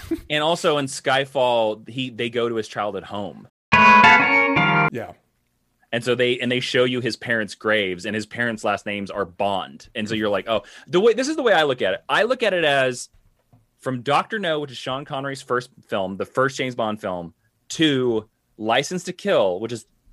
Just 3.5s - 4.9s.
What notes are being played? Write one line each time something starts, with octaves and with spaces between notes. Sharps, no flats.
G#3 A3 B4 C#5
B3 F#4 G#4 F5 A5
C#4 A#4 C#5
D#3 F3 G3 F5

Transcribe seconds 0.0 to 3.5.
and also in Skyfall, he they go to his childhood home.